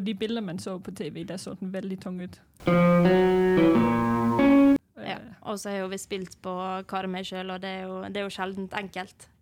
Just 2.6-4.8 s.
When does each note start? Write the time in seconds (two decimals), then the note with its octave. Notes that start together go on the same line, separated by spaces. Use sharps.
2.67 F3
3.05 F#3
3.57 E3
3.75 A#2
4.39 C#4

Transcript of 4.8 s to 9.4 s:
Ja. Og så har jo vi spilt på Karmøy sjøl, og det er jo, det er jo sjeldent enkelt.